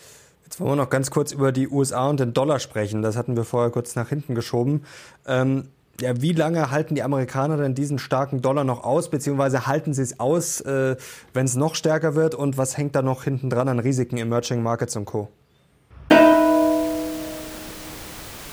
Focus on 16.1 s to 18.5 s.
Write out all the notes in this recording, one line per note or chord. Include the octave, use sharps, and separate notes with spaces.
D#4 B4 E5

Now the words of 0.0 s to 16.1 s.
Jetzt wollen wir noch ganz kurz über die USA und den Dollar sprechen. Das hatten wir vorher kurz nach hinten geschoben. Ähm, ja, wie lange halten die Amerikaner denn diesen starken Dollar noch aus, beziehungsweise halten sie es aus, äh, wenn es noch stärker wird? Und was hängt da noch hinten dran an Risiken, Emerging Markets und Co.?